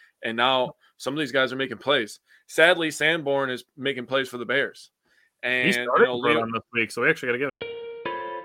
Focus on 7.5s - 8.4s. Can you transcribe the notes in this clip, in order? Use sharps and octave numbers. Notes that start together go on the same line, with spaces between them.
A#4
F4 A4 C5 C#5 B5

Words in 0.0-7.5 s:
And now some of these guys are making plays. Sadly, Sanborn is making plays for the Bears. And He you started know, Leo- them this week, so we actually got to give